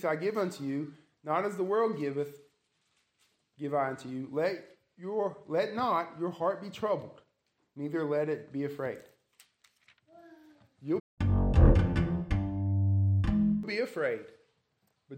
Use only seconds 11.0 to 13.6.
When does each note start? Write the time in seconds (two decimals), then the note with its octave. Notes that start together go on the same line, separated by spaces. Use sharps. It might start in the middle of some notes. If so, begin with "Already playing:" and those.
11.20 F#1
11.54 D#1 A1
11.75 F2 D#3
11.96 E2 F3
12.31 G2
13.24 E3 G#3